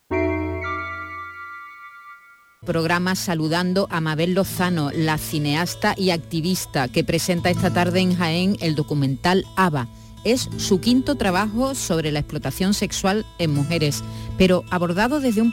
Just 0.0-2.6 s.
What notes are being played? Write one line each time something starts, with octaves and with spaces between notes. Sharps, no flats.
F2 D#4 F#4 E5 C7 D7
D6 F6 B6 C#7